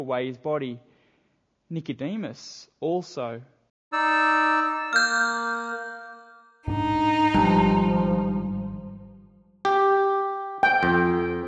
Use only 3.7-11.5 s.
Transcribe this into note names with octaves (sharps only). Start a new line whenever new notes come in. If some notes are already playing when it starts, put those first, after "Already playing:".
D#4 D5 E6
A#3 F6 G6
G#2 D4 D#4
G#1 G2 F3
G4
G5
F2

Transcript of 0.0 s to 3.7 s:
away his body. Nicodemus also,